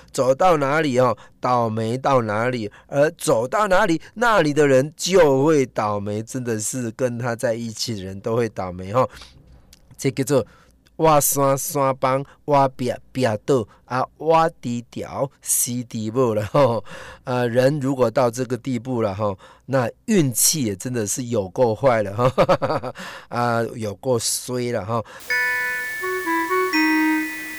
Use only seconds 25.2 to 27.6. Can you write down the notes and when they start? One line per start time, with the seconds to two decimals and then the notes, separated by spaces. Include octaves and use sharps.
25.30 B4 A6 C#7
26.02 F#4
26.26 E4
26.50 F#4
26.73 D#4 B6 D#7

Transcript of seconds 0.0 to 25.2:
走到哪里哦，倒霉到哪里，而走到哪里，那里的人就会倒霉，真的是跟他在一起的人都会倒霉哈。这叫做。挖山山崩，挖壁壁倒，啊，挖低调，死猪某了 吼。呃，人如果到这个地步了吼，那运气也真的是有够坏了 哈，啊，有够衰了哈。